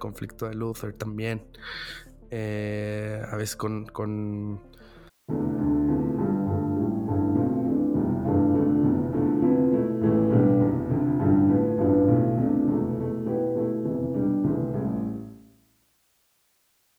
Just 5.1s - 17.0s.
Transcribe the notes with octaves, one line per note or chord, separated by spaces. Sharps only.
F1 E2 D3 A3 D4
D2 D3 A3
E2 C3 F3 A3
G1 G2 D3 G3
G2 F3 A3
A1 A2 G3
A1 G2 D3 A3 E4
B1 B2 A3 C4 F4
F2 E3 A3 D4
F1 E2 B2 G3
G2 E3 A3 D4 F4
F1 F2 D3 A3 D4
F1 E2 B2
E2 D3 F3 A3
F2 C3 F3 B3 E4
B2 A3 E4
A1 A2 E3 A3
B1 B2 G3 B3 D4
F1 E2 B2
F1 F2 D3
A1 G2 D3 G3
A2 F3 B3
A1 G2 F3 B3 D4
B1 B2 A3 E4
E2 C3 F3 A3 D4
F1 E2 B2 A3
E2 B2 A3
B2 B3 E4 G4
B2 A3 E4
F1 E2 C3 E3
B2 G3 D4
C2 C3 E3 A3 C4
A1 A2 G3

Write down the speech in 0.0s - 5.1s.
conflicto de Luther también. Eh, a veces con, con,